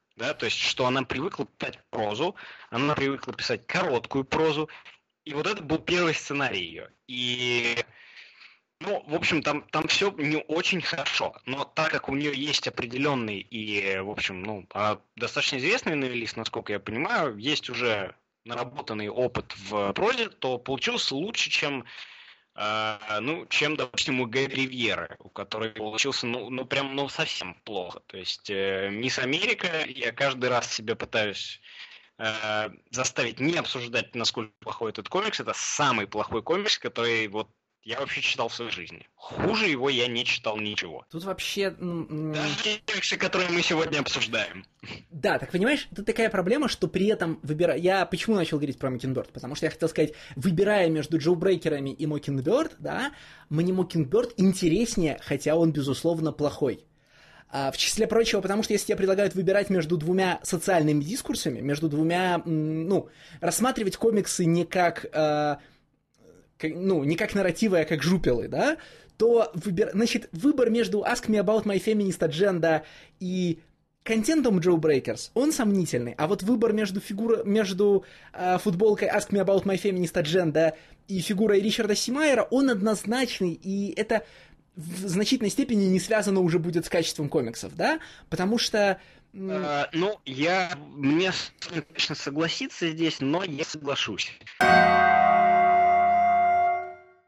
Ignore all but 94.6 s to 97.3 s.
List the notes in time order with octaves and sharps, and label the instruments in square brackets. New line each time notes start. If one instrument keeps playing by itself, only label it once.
[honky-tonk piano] F2 G#2 C#7 [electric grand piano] F#4 D#5 G6 [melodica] F5 [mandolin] F#5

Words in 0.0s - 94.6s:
Да, то есть, что она привыкла писать прозу, она привыкла писать короткую прозу, и вот это был первый сценарий ее. И ну, в общем, там, там все не очень хорошо, но так как у нее есть определенный и, в общем, ну, а достаточно известный новелист, насколько я понимаю, есть уже наработанный опыт в прозе, то получился лучше, чем, э, ну, чем, допустим, у Гэри Ривьеры, у которой получился, ну, ну прям, ну, совсем плохо. То есть, э, Мисс Америка, я каждый раз себе пытаюсь э, заставить не обсуждать, насколько плохой этот комикс. Это самый плохой комикс, который вот я вообще читал в своей жизни. Хуже его я не читал ничего. Тут вообще... Даже те тексты, которые мы сегодня обсуждаем. Да, так понимаешь, тут такая проблема, что при этом выбирая... Я почему начал говорить про Мокинберд? Потому что я хотел сказать, выбирая между Джо Брейкерами и Мокинберд, да, мне Мокинберд интереснее, хотя он, безусловно, плохой. А, в числе прочего, потому что если тебе предлагают выбирать между двумя социальными дискурсами, между двумя, ну, рассматривать комиксы не как... Э, ну, не как нарративы, а как жупелы, да, то выбор, значит, выбор между Ask Me About My Feminist Agenda и контентом Joe Breakers, он сомнительный, а вот выбор между, фигура, между э, футболкой Ask Me About My Feminist Agenda и фигурой Ричарда Симайера, он однозначный, и это в значительной степени не связано уже будет с качеством комиксов, да, потому что... А, ну, я, мне, конечно, согласиться здесь, но я соглашусь.